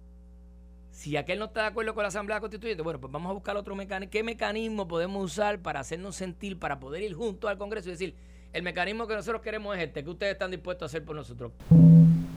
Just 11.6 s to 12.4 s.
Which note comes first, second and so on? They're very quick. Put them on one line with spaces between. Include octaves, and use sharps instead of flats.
E3 C#4 C4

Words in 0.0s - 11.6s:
Si aquel no está de acuerdo con la Asamblea Constituyente, bueno, pues vamos a buscar otro mecanismo. ¿Qué mecanismo podemos usar para hacernos sentir, para poder ir juntos al Congreso y decir, el mecanismo que nosotros queremos es este, que ustedes están dispuestos a hacer por nosotros?